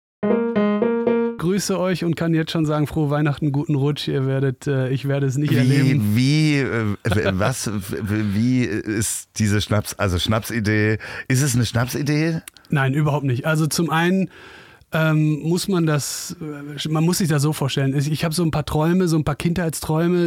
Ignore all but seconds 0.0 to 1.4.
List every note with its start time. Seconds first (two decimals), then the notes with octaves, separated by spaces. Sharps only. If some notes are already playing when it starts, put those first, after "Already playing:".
0.23 G#3
0.30 A#3
0.56 G#3
0.82 A#3
1.07 A#3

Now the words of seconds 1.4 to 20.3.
grüße euch und kann jetzt schon sagen, frohe Weihnachten, guten Rutsch. Ihr werdet, äh, ich werde es nicht wie, erleben. Wie, äh, was, wie ist diese Schnaps, also Schnapsidee, ist es eine Schnapsidee? Nein, überhaupt nicht. Also zum einen ähm, muss man das, äh, man muss sich das so vorstellen. Ich habe so ein paar Träume, so ein paar Kindheitsträume.